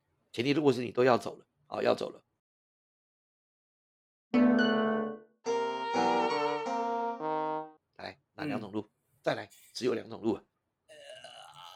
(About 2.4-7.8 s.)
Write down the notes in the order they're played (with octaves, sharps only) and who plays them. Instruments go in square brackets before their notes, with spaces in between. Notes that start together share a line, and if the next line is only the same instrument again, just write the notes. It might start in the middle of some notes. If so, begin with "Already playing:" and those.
[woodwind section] C#2 D3 A3 [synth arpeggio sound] B3
[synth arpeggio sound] F#6
[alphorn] C3 [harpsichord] A#3 [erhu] A#4
[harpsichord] B2 E3 F#3 [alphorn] G3
[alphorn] D3 [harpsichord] C#6
[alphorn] A#3 [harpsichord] C4
[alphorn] D#3